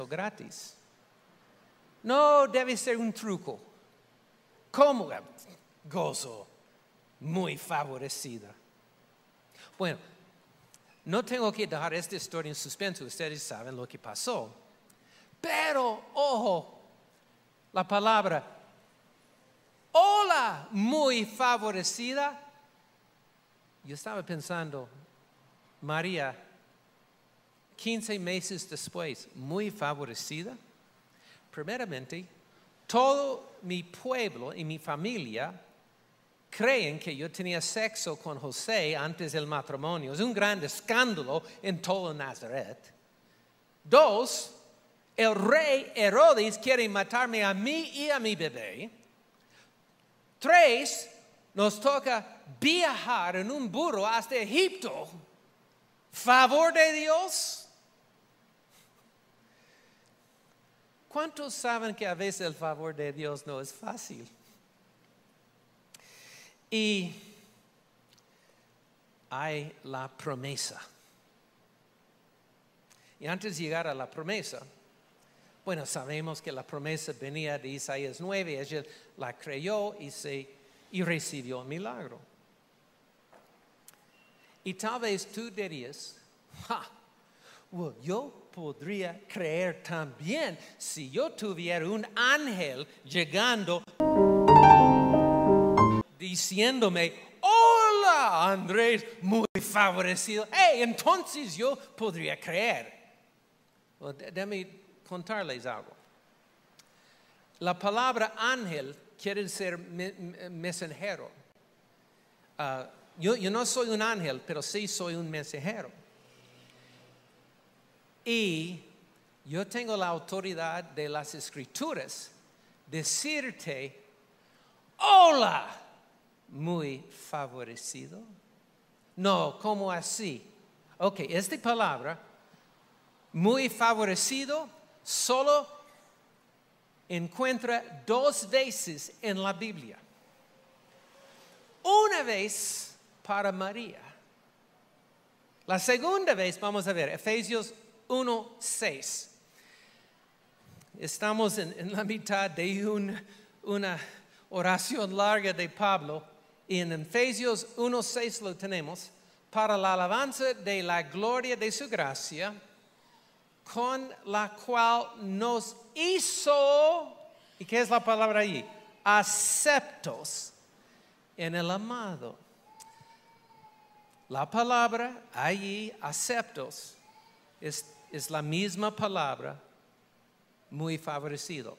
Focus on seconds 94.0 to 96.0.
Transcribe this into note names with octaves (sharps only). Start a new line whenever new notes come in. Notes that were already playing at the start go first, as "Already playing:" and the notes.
Already playing: C4 D#4 A#5
G3
D3 A#5
A5
G5
A5
C4
D#4
G3
A2 C6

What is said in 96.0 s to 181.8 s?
diciéndome, hola Andrés, muy favorecido. Hey, entonces yo podría creer. déjame contarles algo. La palabra ángel quiere decir mensajero. Ah, yo, no soy un ángel, pero sí soy un mensajero. Y yo tengo la autoridad de las escrituras decirte, hola, muy favorecido. No, ¿cómo así? Ok, esta palabra, muy favorecido, solo encuentra dos veces en la Biblia. Una vez para María. La segunda vez, vamos a ver, Efesios 1.6. Estamos en, la mitad de una oración larga de Pablo y en Efesios 1.6 lo tenemos, para la alabanza de la gloria de su gracia con la cual nos hizo, ¿y qué es la palabra ahí? Aceptos en el amado. La palabra allí, aceptos, es, es la misma palabra muy favorecido.